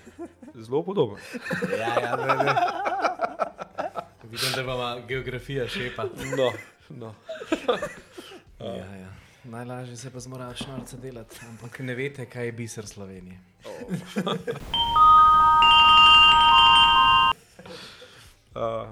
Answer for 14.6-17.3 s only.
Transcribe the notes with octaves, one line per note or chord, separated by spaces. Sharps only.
A#5 G7
D#6
G6
A#5
A#5 F7
G7
F7
D#6 G7
F7
G6 G7
F7
G7
A#5 F7
G7
C6 F7
G7
F7
G6 G7
F7
C6